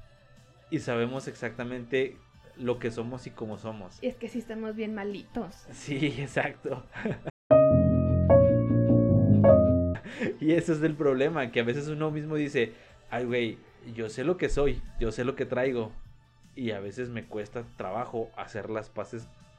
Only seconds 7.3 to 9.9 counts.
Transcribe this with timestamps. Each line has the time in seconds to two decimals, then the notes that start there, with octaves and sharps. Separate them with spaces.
7.50 C#3 D#5
7.70 F1
7.90 F2
8.09 F1
8.29 A#1 C#5
8.50 A#1
8.70 A#1
8.89 A#1
9.09 G#1
9.29 G#2
9.44 C#5
9.48 F2 D#5
9.68 F2